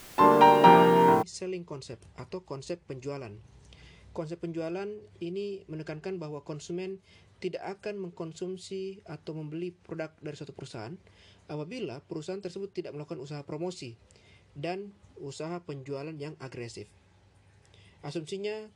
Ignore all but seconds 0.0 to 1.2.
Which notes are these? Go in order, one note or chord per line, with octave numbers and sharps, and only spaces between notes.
D2 D3 G3 A#3 D4 A5 C6
G5 A#5
C2 C3 F3 A#3 D4 G5 A#5
A2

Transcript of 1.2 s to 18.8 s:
selling concept atau konsep penjualan. Konsep penjualan ini menekankan bahwa konsumen tidak akan mengkonsumsi atau membeli produk dari suatu perusahaan apabila perusahaan tersebut tidak melakukan usaha promosi dan usaha penjualan yang agresif. Asumsinya